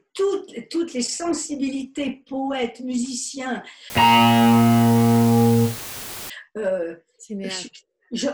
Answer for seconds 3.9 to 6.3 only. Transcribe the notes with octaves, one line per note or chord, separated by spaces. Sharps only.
A#2 A#5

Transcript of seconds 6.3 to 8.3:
euh, je-